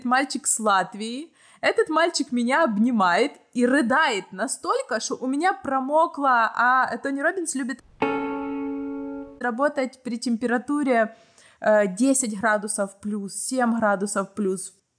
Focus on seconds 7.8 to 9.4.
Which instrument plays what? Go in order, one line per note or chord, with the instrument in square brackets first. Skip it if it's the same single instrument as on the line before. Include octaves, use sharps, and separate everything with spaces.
[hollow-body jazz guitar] C#4 A4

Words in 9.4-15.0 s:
работать при температуре 10 э, градусов плюс, 7 градусов плюс,